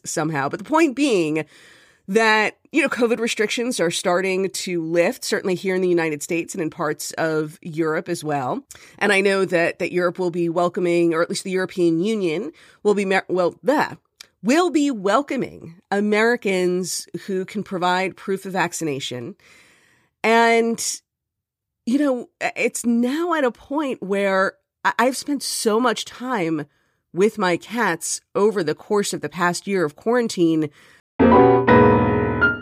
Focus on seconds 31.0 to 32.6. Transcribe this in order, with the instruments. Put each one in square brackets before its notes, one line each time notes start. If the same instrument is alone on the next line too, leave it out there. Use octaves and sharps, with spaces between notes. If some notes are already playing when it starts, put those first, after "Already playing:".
[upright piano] F2 A#3 C4
B2 B3 C#4 G4 B5
E1 G#2 A#3 B4 A#6
F6